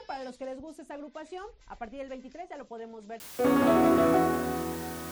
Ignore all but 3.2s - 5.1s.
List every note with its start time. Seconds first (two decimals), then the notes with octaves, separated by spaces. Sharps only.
3.39 B3
3.44 E2 C#4
3.56 C#4
3.62 E2
3.67 E4
3.75 F#4
3.80 E3 E4
3.91 F#4
3.97 E3 E4
4.14 E2 F#4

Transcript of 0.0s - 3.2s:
Para los que les guste esta agrupación, a partir del 23 ya lo podemos ver